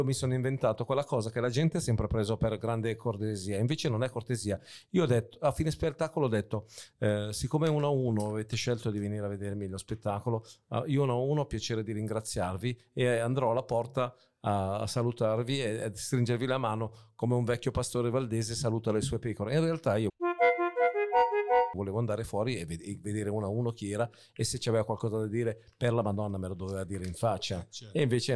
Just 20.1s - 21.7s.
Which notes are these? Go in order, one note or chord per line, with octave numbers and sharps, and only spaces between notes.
F4
B4 F5
F4
B4 F5
G#4
B4 F#5 A#5
G#4
B4 F#5 A#5